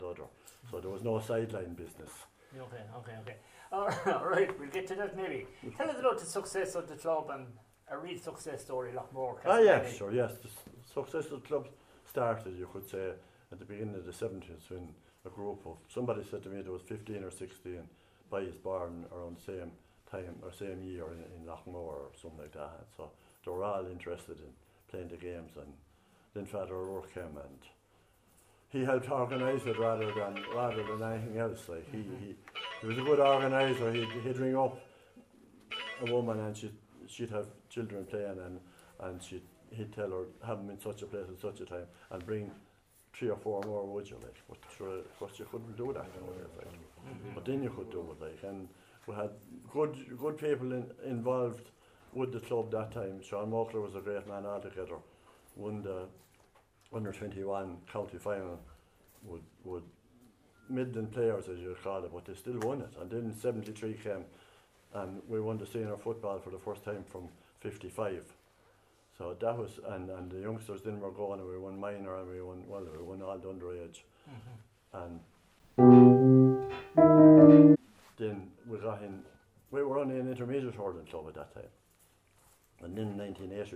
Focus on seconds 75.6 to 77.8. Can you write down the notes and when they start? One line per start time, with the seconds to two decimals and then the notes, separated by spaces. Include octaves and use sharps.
75.78 B2 G4
76.18 C3
76.97 D#3 E4
77.17 D#4
77.37 D4